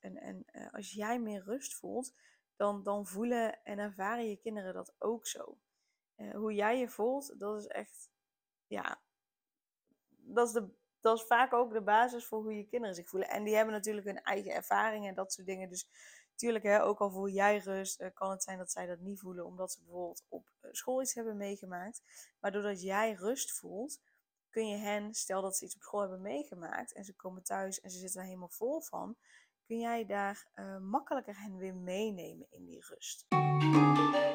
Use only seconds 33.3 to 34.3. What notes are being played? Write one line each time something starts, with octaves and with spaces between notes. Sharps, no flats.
D3 F#4 G5
D#4
C4 D4 G#4 C5 D6
A4 A#4 A5 D6
D5 G5 A#5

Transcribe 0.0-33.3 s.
En, en uh, als jij meer rust voelt, dan, dan voelen en ervaren je kinderen dat ook zo. hoe jij je voelt, dat is echt, ja, dat is, de, dat is vaak ook de basis voor hoe je kinderen zich voelen. En die hebben natuurlijk hun eigen ervaringen en dat soort dingen. Dus Tuurlijk, hè, ook al voel jij rust, uh, kan het zijn dat zij dat niet voelen omdat ze bijvoorbeeld op uh, school iets hebben meegemaakt. Maar doordat jij rust voelt, kun je hen, stel dat ze iets op school hebben meegemaakt en ze komen thuis en ze zitten er helemaal vol van, kun jij daar uh, makkelijker hen weer meenemen in die rust.